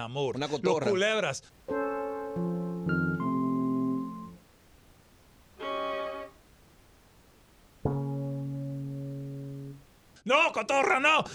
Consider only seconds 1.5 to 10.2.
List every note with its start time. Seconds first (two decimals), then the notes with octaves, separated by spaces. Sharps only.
1.68 C#4 A4 C5
2.36 F3
2.86 F2 D#3 F6
3.20 C3 A3 C6
5.60 C#4 G4 D#5
7.85 C#3 A#3 C#4